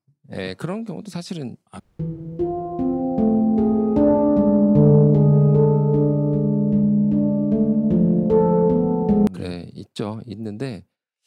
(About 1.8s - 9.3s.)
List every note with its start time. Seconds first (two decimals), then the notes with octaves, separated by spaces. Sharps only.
1.99 E3
2.39 F4
2.79 C4
3.18 A3
3.58 G#4
3.96 D4
4.37 G#3
4.75 D3
5.14 G#4
5.54 A4
5.94 D4
6.33 G#3
6.72 G#3
7.11 D4
7.52 A3
7.91 F3
8.30 A4
8.70 B3
9.09 G#3